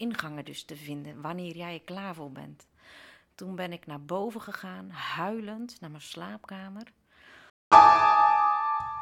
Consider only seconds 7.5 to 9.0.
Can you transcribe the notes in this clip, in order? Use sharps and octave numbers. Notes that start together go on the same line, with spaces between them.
G#5 A5 D6 D#6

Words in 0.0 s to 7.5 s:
ingangen dus te vinden wanneer jij er klaar voor bent. Toen ben ik naar boven gegaan, huilend, naar mijn slaapkamer.